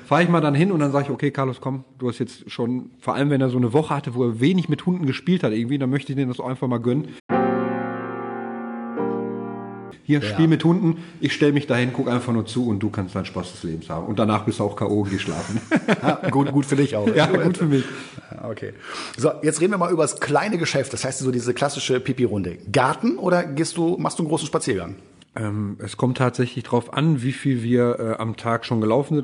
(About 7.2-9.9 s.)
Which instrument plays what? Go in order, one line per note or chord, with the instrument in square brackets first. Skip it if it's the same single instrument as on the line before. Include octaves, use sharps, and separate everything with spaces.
[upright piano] A#2 F#3 C4 G4
A#2 G3 A#3 D4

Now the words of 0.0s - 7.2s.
fahre ich mal dann hin und dann sage ich, okay, Carlos, komm, du hast jetzt schon, vor allem wenn er so eine Woche hatte, wo er wenig mit Hunden gespielt hat irgendwie, dann möchte ich dir das einfach mal gönnen.